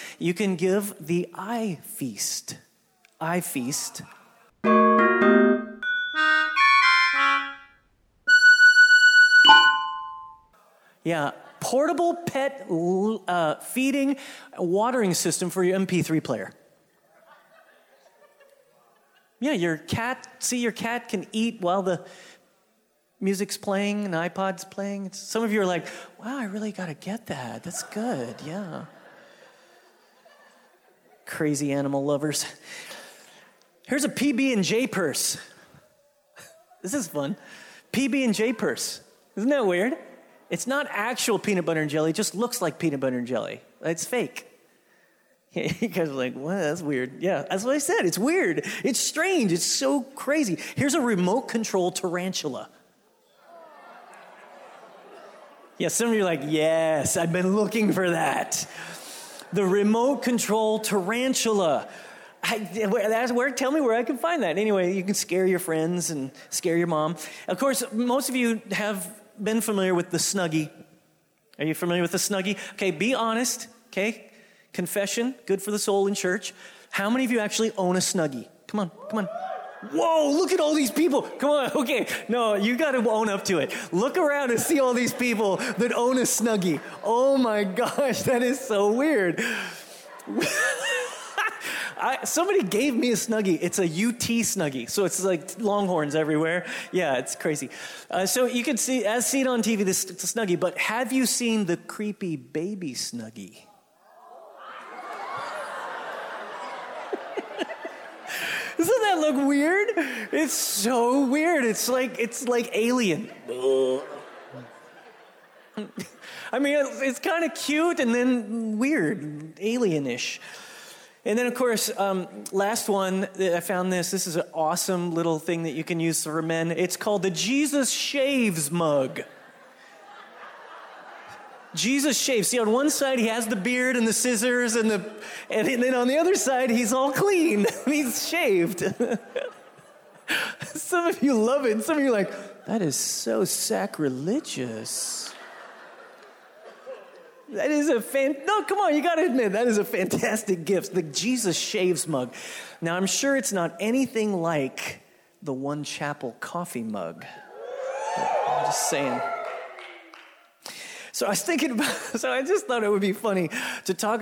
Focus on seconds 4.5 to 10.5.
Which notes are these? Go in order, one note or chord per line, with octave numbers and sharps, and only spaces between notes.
A3 F#4 A#4 D#5 C#6 G#6
A#3 F4 F#4 F6 A#6
A3 B3 G4 D#5 D#6 G6
F#6
D#4
C#6 A6 D7 D#7
C6 F6 G6 B6
C#4 E6 B6
F#6
A5 C6 F#7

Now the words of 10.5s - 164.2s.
Yeah, portable pet uh, feeding watering system for your MP3 player. Yeah, your cat, see, your cat can eat while the music's playing and iPod's playing. Some of you are like, wow, I really got to get that. That's good. Yeah. Crazy animal lovers. Here's a PB&J purse. this is fun. PB&J purse. Isn't that weird? It's not actual peanut butter and jelly, it just looks like peanut butter and jelly. It's fake. You guys are like, what? That's weird. Yeah, that's what I said. It's weird. It's strange. It's so crazy. Here's a remote control tarantula. Yeah, some of you are like, yes, I've been looking for that. The remote control tarantula. I, that's where, tell me where I can find that. Anyway, you can scare your friends and scare your mom. Of course, most of you have been familiar with the Snuggie? Are you familiar with the Snuggie? Okay, be honest, okay? Confession, good for the soul in church. How many of you actually own a Snuggie? Come on, come on. Whoa, look at all these people. Come on, okay. No, you got to own up to it. Look around and see all these people that own a Snuggie. Oh my gosh, that is so weird. I, somebody gave me a Snuggie. It's a UT Snuggie. So it's like longhorns everywhere. Yeah, it's crazy. Uh, so you can see, as seen on TV, this it's a Snuggie, but have you seen the creepy baby Snuggie? Doesn't that look weird? It's so weird. It's like it's like alien. I mean, it's, it's kind of cute and then weird, alienish. And then, of course, um, last one, that I found this. This is an awesome little thing that you can use for men. It's called the Jesus Shaves mug. Jesus shaves. See, on one side he has the beard and the scissors, and the, and then on the other side he's all clean. he's shaved. some of you love it, and some of you like, that is so sacrilegious. That is a fan. No, come on, you got to admit that is a fantastic gift. The Jesus shaves mug. Now I'm sure it's not anything like the One Chapel coffee mug. I'm just saying. So I was thinking about, so I just thought it would be funny to talk